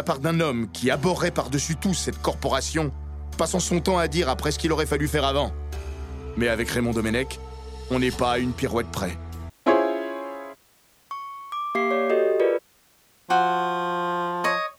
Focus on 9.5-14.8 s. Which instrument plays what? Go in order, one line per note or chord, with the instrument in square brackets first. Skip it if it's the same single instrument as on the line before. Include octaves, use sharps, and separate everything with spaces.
[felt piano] C#4 E4 F4 G#4 C5 C#5
[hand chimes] C#6
D6
A#3 G4 F5 D6 C7
C#5 D5
F#4 G4 A4 D#5
F4 G#4 A#4 B4 D5
[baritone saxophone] F3 [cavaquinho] F#4
[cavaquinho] C#5 D#5